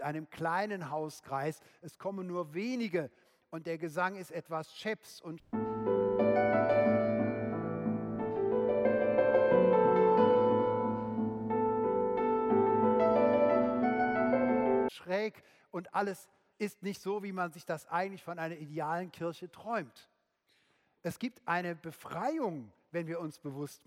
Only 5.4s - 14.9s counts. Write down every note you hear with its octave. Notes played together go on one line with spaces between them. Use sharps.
A2 A4
G3 B4
A2 D5
F#5
A2 E5
D5
A2
A2
E3
A2
A2 A4
G4
A3 B4
D5
A2 C5
D5
A3 C5
C5
F#3 B4
A4
F#3
A4
A2 B4
A2
A2
A2
B3 A4
G3 B4
B3 A4
A2 G4
A4
A2 B4
E5
B3 D5
D5
B2 E5
A3 F#5
F#5
B2 E5
C5
A3 A4
G4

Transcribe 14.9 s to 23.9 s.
schräg und alles ist nicht so, wie man sich das eigentlich von einer idealen Kirche träumt. Es gibt eine Befreiung, wenn wir uns bewusst